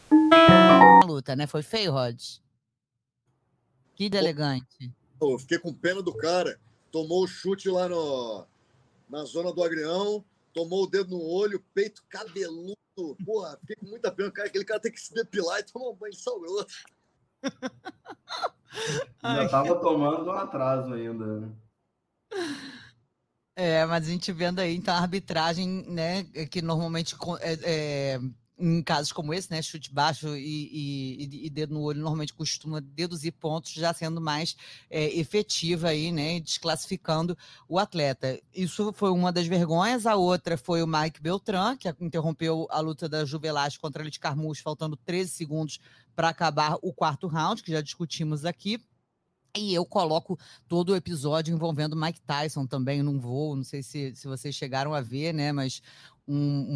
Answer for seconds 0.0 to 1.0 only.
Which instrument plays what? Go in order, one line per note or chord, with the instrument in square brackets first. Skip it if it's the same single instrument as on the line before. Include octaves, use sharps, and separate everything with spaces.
[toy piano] D#4
[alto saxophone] E4 [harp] C7 D#7
[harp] F#3 A6 [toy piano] C5 E5
[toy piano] C#4 E5 C6 [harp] D6
[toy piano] G4 B4 G#5 [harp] A#5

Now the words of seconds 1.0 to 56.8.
luta, né? Foi feio, Rod? Que elegante. Fiquei com pena do cara. Tomou o chute lá no, na zona do agrião, tomou o dedo no olho, peito cabeludo porra, fiquei com muita pena. Cara, aquele cara tem que se depilar e tomar um banho de sal grosso. Ainda tava tomando um atraso ainda, né? É, mas a gente vendo aí, então, a arbitragem, né, que normalmente é, é em casos como esse, né, chute baixo e, e, e, dedo no olho, normalmente costuma deduzir pontos, já sendo mais é, efetiva aí, né, desclassificando o atleta. Isso foi uma das vergonhas. A outra foi o Mike Beltran, que interrompeu a luta da Juvelas contra a de Carmouche, faltando 13 segundos para acabar o quarto round, que já discutimos aqui. E eu coloco todo o episódio envolvendo Mike Tyson também num voo. Não sei se, se vocês chegaram a ver, né? Mas um,